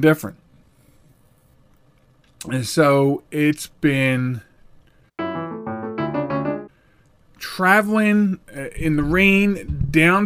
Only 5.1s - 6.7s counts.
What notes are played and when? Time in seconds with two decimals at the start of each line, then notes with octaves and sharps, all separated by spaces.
5.19 F#2 E4
5.35 E3
5.51 A3
5.66 A2
5.83 A3
5.98 D2 E4
6.14 C#3 D4
6.30 D2 C#4
6.45 G#3 D4